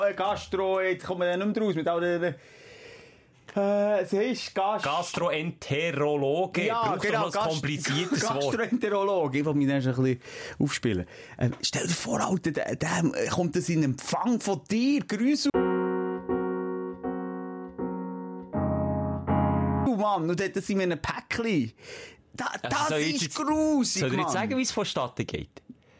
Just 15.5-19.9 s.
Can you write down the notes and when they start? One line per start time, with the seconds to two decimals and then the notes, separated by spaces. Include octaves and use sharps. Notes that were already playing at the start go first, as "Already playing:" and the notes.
15.54 F#3 C4 F#4 A#4
16.29 F#3 C4 F#4 A#4
17.04 F#3 C4 F#4 A#4
17.78 F#3 C4 F#4 A#4
18.53 F2 C#3 G#3 D#4
19.27 F2 C#3 G#3 D#4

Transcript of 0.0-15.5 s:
Äh, Gastro... Jetzt kommen wir nicht mehr raus mit all den... Äh, es heisst Gast... Gastroenterologe. Braucht doch noch ein Gast- kompliziertes Wort. Gastroenterologe. Ich will mich dann schon ein bisschen aufspielen. Ähm, stell dir vor, Alter, der, der äh, kommt das in Empfang von dir, Grüße,